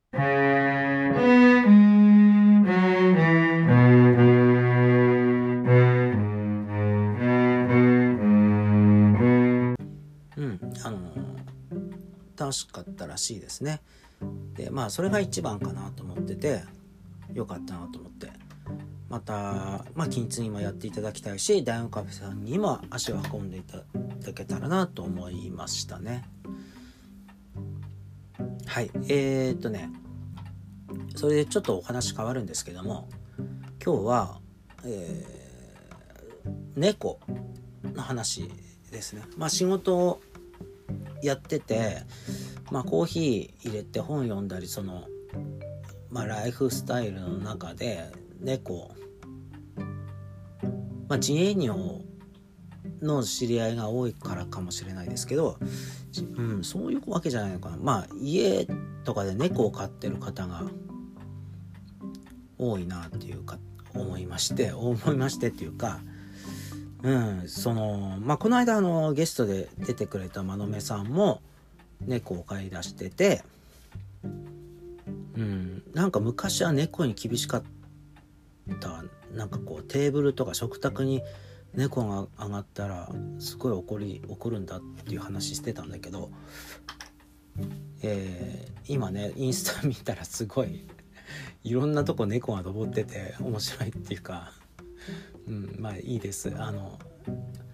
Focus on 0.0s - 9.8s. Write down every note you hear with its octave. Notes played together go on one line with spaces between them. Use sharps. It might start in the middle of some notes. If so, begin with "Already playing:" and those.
C#3
B3
G#3
F#3
E3
B2
B2
B2
G#2
G#2
B2
B2
G#2
B2